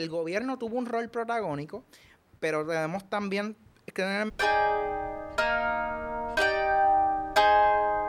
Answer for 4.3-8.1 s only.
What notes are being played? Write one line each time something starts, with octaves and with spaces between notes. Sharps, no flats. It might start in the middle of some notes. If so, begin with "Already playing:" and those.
D#4 G#4 D5 G5
A#3 D#4 A#4
D#4 G4 D5 G5
D#4 G#4 C5